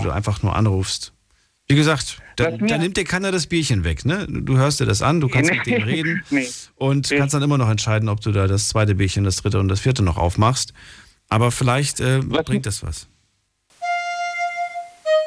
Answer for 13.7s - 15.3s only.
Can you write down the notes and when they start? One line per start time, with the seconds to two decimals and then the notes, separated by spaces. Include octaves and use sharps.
13.82 F5
15.05 D#5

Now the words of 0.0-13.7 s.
du einfach nur anrufst. Wie gesagt, da, da, nimmt dir keiner das Bierchen weg. Ne? Du hörst dir das an, du kannst nee. mit dem reden nee. und nee. kannst dann immer noch entscheiden, ob du da das zweite Bierchen, das dritte und das vierte noch aufmachst. Aber vielleicht äh, bringt das was.